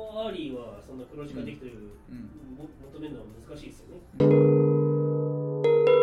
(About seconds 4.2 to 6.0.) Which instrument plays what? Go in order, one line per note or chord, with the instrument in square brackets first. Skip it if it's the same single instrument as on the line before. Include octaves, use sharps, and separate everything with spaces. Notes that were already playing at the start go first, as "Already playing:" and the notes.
Already playing: [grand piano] D3 G#3 B3 D4 G#4
[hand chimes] A#4
A#4
B4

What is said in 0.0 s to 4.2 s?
アーリーはそんな黒字化できてる、うん。も求めるのは難しいですよね、うん。